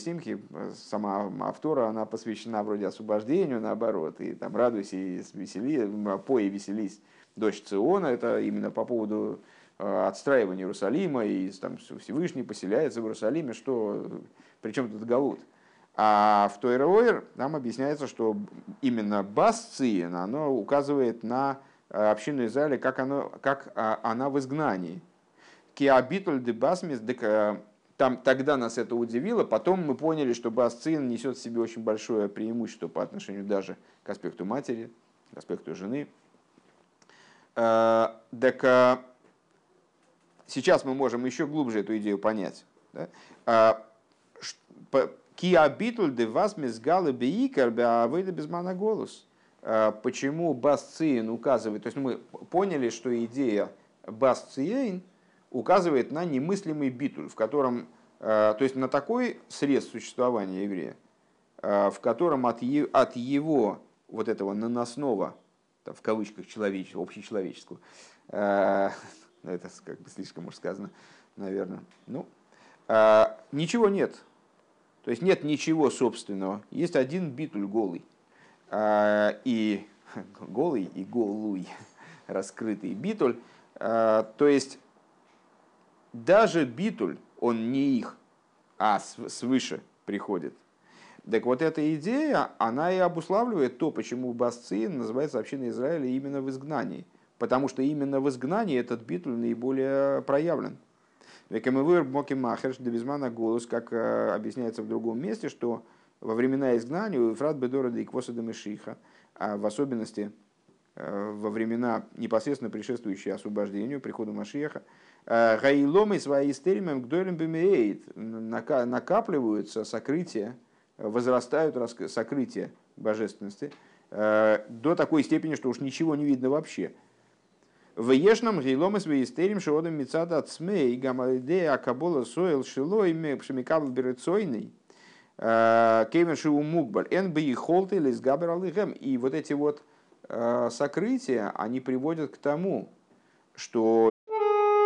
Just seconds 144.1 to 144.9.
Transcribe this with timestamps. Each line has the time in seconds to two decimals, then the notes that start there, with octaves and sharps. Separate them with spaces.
144.30 A4
144.38 G#4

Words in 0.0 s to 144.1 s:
симки, сама автора, она посвящена вроде освобождению, наоборот, и там радуйся и весели, пой и веселись дочь Циона, это именно по поводу отстраивания Иерусалима, и там Всевышний поселяется в Иерусалиме, что, причем тут Галут. А в той Тойроэр нам объясняется, что именно Басциен, оно указывает на э, общину Израиля, как, оно, как а, она в изгнании. Киабитуль де Басмис, э, там, тогда нас это удивило, потом мы поняли, что Басциен несет в себе очень большое преимущество по отношению даже к аспекту матери, к аспекту жены. Э, так сейчас мы можем еще глубже эту идею понять. Да? Киабитуль де вас мизгалы бейкар беавейда без голос. А, почему басциин указывает, то есть мы поняли, что идея басциин указывает на немыслимый битуль, в котором, а, то есть на такой срез существования еврея, а, в котором от, от его вот этого наносного, в кавычках человеческого, общечеловеческого, ну, это как бы слишком уж сказано, наверное, ну, ничего нет, то есть нет ничего собственного, есть один битуль голый. А, и голый и голуй, раскрытый битуль. А, то есть даже битуль, он не их, а свыше приходит. Так вот эта идея, она и обуславливает то, почему Басциин называется общиной Израиля именно в изгнании. Потому что именно в изгнании этот битуль наиболее проявлен. Векамывыр моки махерш девизмана голос, как э, объясняется в другом месте, что во времена изгнания у Ефрат Бедора да Иквоса Дамешиха, а в особенности э, во времена непосредственно предшествующие освобождению, приходу Машиеха, э, Гаиломы свои истеримем гдойлем бемеет накапливаются сокрытия, возрастают сокрытия божественности до такой степени, что уж ничего не видно вообще. В ешном гейлом из веистерим шиодом мецада цмей гамалидея акабола сойл шилой пшемикабл берецойный э, кевен шиу мукбаль эн би холты лис габер алыхем. И вот эти вот э, сокрытия, они приводят к тому, что